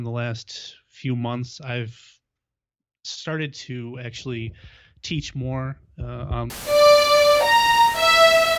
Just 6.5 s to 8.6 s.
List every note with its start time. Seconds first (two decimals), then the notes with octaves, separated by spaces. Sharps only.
6.70 D5
7.44 A#5
7.97 E5